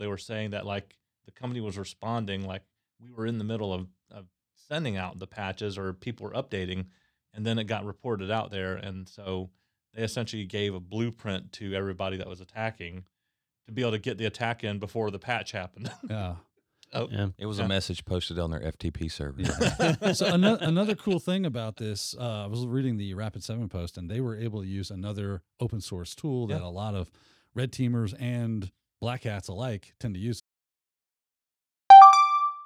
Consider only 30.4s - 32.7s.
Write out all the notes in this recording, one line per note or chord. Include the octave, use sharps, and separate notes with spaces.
G5
D6
D6